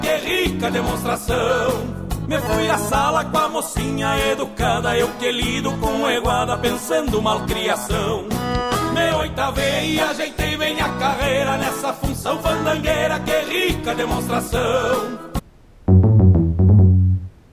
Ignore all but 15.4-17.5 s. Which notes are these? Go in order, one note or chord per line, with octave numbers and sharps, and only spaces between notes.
F#2
A2
G#2
F#2
E2
F#2
G#2
F#2